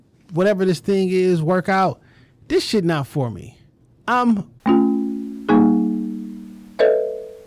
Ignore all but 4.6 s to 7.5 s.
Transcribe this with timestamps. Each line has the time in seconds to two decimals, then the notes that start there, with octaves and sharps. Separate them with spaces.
4.66 A3 C#4 F4
5.49 G3 A#3 D#4 G#4
6.79 A4 B4 C#5 D#5 E5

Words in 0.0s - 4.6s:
whatever this thing is work out. This shit not for me. I'm